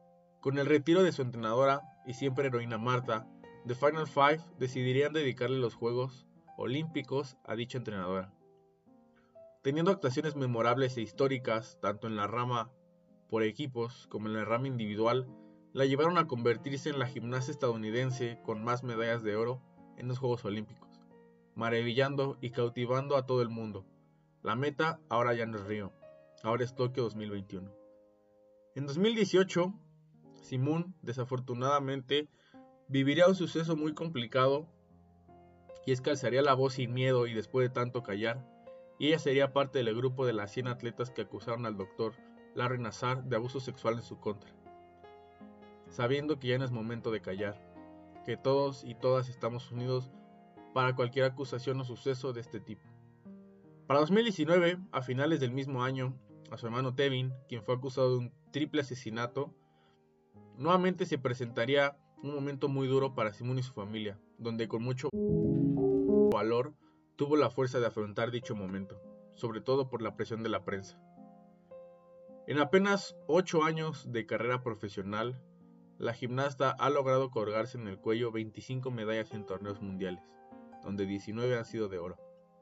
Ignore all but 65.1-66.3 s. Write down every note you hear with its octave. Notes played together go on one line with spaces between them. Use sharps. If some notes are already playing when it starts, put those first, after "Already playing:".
G#3
E3
C#3
C#4
G4
C#4
G#3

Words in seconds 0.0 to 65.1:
Con el retiro de su entrenadora y siempre heroína Marta, The Final Five decidirían dedicarle los Juegos Olímpicos a dicha entrenadora teniendo actuaciones memorables e históricas tanto en la rama por equipos como en la rama individual, la llevaron a convertirse en la gimnasia estadounidense con más medallas de oro en los Juegos Olímpicos, maravillando y cautivando a todo el mundo. La meta ahora ya no es Río, ahora es Tokio 2021. En 2018, Simón desafortunadamente viviría un suceso muy complicado y es que alzaría la voz sin miedo y después de tanto callar, ella sería parte del grupo de las 100 atletas que acusaron al doctor Larry Nassar de abuso sexual en su contra. Sabiendo que ya no es momento de callar, que todos y todas estamos unidos para cualquier acusación o suceso de este tipo. Para 2019, a finales del mismo año, a su hermano Tevin, quien fue acusado de un triple asesinato, nuevamente se presentaría un momento muy duro para Simón y su familia, donde con mucho